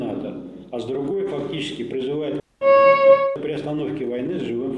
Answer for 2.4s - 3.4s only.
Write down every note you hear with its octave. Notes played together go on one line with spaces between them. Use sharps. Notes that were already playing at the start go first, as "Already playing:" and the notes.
C#5